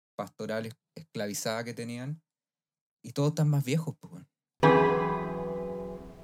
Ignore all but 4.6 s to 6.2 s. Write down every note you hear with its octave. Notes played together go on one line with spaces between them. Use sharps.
F#2 E3 C4 G#4 B4